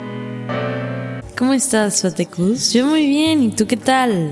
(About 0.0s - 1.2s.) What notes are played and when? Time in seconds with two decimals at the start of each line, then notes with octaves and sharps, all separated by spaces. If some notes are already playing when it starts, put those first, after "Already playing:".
Already playing: B2 G#3 B3 D4
0.49 B2 F#3 A3 C4 D5